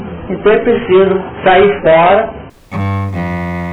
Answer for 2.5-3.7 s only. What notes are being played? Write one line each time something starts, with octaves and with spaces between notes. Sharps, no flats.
G2
F2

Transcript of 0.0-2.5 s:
Então é preciso sair fora